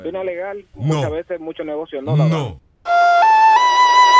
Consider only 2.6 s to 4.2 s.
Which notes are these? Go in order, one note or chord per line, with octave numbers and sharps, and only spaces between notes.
F5
A5
B5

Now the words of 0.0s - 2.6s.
propina legal, No. muchas veces muchos negocios no la dan.